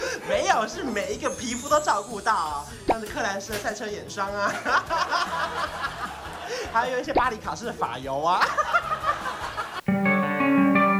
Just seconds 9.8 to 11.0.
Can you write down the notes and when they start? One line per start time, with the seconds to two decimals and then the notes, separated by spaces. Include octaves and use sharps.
9.88 G3
10.05 D3 C#5
10.23 D3
10.40 C#4
10.58 G3
10.75 G3 D5